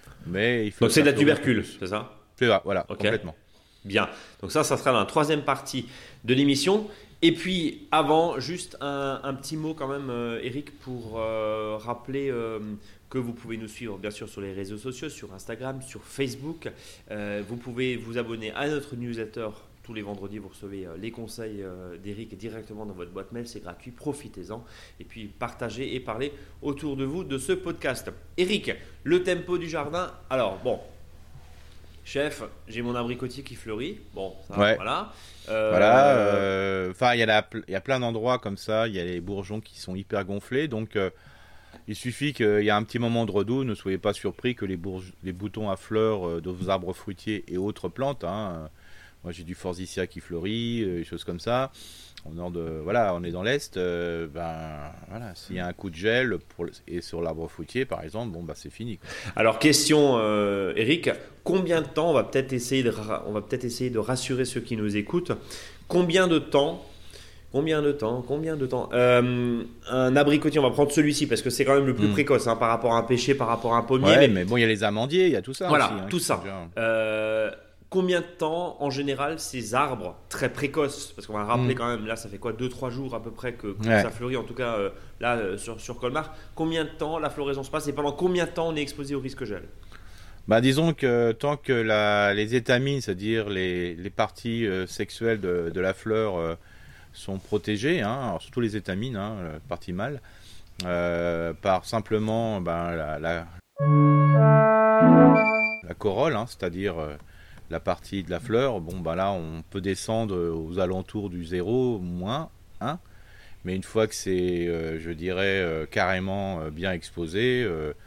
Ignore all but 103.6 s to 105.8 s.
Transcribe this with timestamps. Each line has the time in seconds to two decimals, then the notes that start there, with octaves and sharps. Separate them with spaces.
103.79 D3 C#5
104.36 A3
105.00 E3 B3 C#4
105.34 D7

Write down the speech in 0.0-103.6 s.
mais il faut. Donc c'est de la tubercule, c'est ça? C'est ça, voilà, complètement. Bien. Donc ça, ça sera dans la troisième partie de l'émission. Et puis avant, juste un, petit mot quand même, euh, Eric, pour euh, rappeler euh, que vous pouvez nous suivre bien sûr sur les réseaux sociaux, sur Instagram, sur Facebook. vous pouvez vous abonner à notre newsletter tous les vendredis, vous recevez les conseils d'Eric directement dans votre boîte mail. C'est gratuit, profitez-en. Et puis partagez et parlez autour de vous de ce podcast. Eric, le tempo du jardin. Alors, bon, chef, j'ai mon abricotier qui fleurit. Bon, ça, voilà. Voilà. Enfin, il y, a il y a plein d'endroits comme ça. Il y a les bourgeons qui sont hyper gonflés. Donc, il suffit qu'il y ait un petit moment de redoux, ne soyez pas surpris que les, les boutons à fleurs euh, de vos arbres fruitiers et autres plantes, hein, euh, moi j'ai du forsythia qui fleurit, euh, des choses comme ça. On, de, voilà, on est dans l'est, ben voilà, s'il y a un coup de gel pour, et sur l'arbre fruitier par exemple, bon bah c'est fini. Alors question Eric, combien de temps on va peut-être essayer de on va peut-être essayer de rassurer ceux qui nous écoutent, combien de temps Combien de temps Combien de temps euh, Un abricotier, on va prendre celui-ci parce que c'est quand même le plus hmm. précoce hein, par rapport à un pêcher, par rapport à un pommier. mais... bon, il y a les amandiers, il y a tout ça. Voilà, hein, tout ça. Euh, combien de temps, en général, ces arbres très précoces, parce qu'on va rappeler hmm. quand même, là, ça fait quoi 2-3 jours à peu près que, ça fleurit, en tout cas euh, là sur, sur Colmar. Combien de temps la floraison se passe et pendant combien de temps on est exposé au risque gel? Bah, disons que tant que la, les étamines, c'est-à-dire les, les, parties sexuelles de, de, la fleur, sont protégés, hein, surtout les étamines, hein, partie mâle, euh, par simplement ben, la,